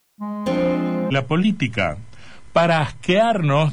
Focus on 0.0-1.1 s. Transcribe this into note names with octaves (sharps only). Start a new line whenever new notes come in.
G#3
F3 C4 D4